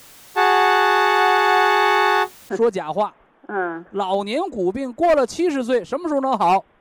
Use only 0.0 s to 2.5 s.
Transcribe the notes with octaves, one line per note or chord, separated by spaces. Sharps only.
F#4 G#4 F#5 A5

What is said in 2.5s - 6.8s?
说假话。嗯。老年骨病过了七十岁，什么时候能好？